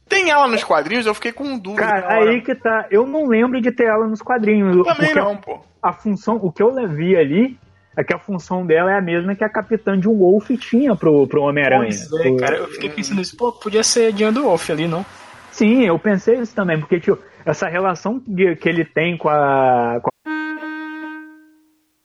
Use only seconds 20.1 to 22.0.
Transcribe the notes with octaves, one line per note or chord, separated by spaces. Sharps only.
D#4
D#4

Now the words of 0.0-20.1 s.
Tem ela nos quadrinhos? Eu fiquei com dúvida. Cara, aí que tá. Eu não lembro de ter ela nos quadrinhos. Eu também não, pô. A função, o que eu vi ali é que a função dela é a mesma que a Capitã de Wolf tinha pro, pro Homem-Aranha. É, cara, eu fiquei pensando nisso, pô, podia ser Jean do Wolf ali, não? Sim, eu pensei isso também, porque tipo, essa relação que ele tem com a, com